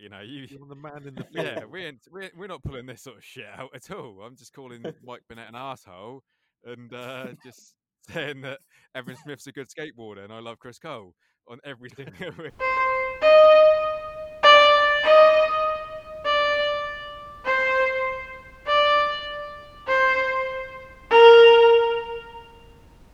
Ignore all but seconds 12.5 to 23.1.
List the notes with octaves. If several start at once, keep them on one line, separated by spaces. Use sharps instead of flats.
C5
D#5
D5
D#5
D5
C5
D5
C5
A#4